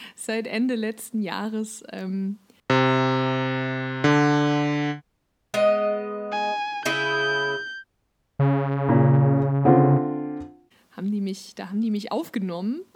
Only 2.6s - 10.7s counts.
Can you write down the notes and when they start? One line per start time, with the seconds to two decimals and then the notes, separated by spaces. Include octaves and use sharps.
2.70 C3
4.04 D3
5.54 G#3 B3 D#5
6.32 G#5
6.85 C#3 E4 G#4 G6
8.39 C#3
8.89 A#2
9.65 D3 C4 F4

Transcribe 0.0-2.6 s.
seit Ende letzten Jahres ähm,